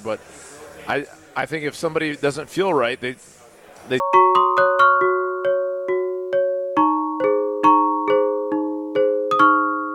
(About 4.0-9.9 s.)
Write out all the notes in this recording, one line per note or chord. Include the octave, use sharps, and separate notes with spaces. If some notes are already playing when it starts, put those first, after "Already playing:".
Already playing: C#5 A#5 C#6
F#4 A#5 C#6
C6 D#6
C#5 D#6 F#6
C#6 F6
F#4
C#5
F#4
C#5
D#4 A#5 C#6
G#4 C5
D#4 A#5 C#6
G#4 C5
D#4
G#4 C5
D#6
D#4 C#6 F6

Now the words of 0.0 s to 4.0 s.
but I I think if somebody doesn't feel right, they they